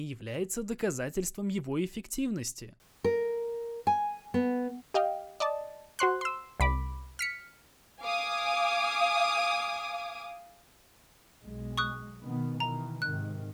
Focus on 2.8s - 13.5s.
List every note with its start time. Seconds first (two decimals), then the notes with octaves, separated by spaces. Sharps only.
3.04 A#4
3.87 G#5
4.34 B3
4.94 G4 D#5 F5 G5
5.40 D5 D#5 A5
5.99 F#4 C5 C6 F#6
6.21 C6 E6
6.60 C2 B5 D6
7.19 F6 B6 C#7
8.00 F5 G#5 D6 D#6
11.41 B1 G#3
11.78 C#6 D#6 F#6
12.22 B2 D#3 B3
12.60 B2 D#3 E3 A#5
13.02 G#2 C3 D#3 F#6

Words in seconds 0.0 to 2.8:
является доказательством его эффективности.